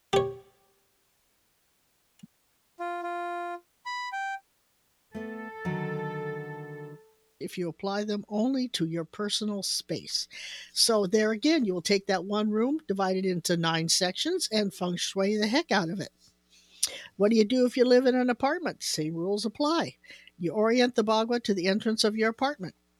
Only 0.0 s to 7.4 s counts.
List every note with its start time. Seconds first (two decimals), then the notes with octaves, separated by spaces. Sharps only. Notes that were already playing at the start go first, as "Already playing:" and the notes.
0.13 G4 C#5
2.80 F4
3.03 F4
3.86 B5
4.12 G5
5.14 A3 B3 A4
5.65 D3 D#3 F#3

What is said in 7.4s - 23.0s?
if you apply them only to your personal space. So there again, you will take that one room, divide it into nine sections, and feng shui the heck out of it. What do you do if you live in an apartment? Same rules apply. You orient the bagua to the entrance of your apartment.